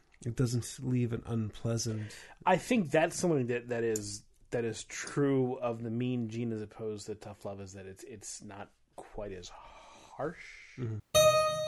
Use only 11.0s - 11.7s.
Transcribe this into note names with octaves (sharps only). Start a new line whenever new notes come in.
D#5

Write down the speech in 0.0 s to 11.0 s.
it doesn't leave an unpleasant. I think that's something that, that is that is true of the Mean Gene as opposed to Tough Love. Is that it's it's not quite as harsh mm-hmm.